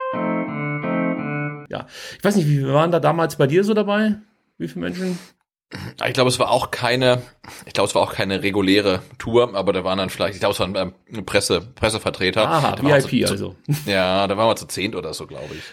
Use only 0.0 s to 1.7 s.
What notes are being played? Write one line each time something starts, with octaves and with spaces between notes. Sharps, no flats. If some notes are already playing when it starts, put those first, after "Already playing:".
Already playing: C5
F3 A3 C4 D#4
D3
F3 A3 C4 D#4
D3